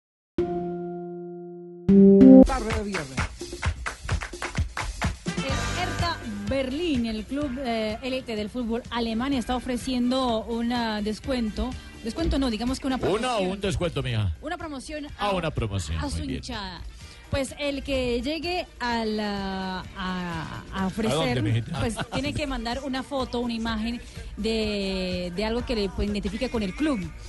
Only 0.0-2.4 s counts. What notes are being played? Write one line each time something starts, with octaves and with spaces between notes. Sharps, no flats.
F4
G3
C4